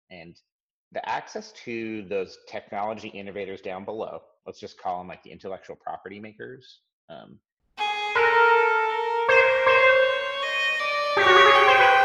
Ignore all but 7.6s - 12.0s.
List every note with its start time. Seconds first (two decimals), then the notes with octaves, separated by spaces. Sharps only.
7.78 G#4
8.15 A4 A#4
8.91 A#4
9.28 A#4 C5
9.66 C5 C#5
10.42 D#5
10.80 D5
11.17 G4 C#5
11.26 F#4
11.36 G4
11.45 G#4
11.55 G5
11.67 C5
11.79 B4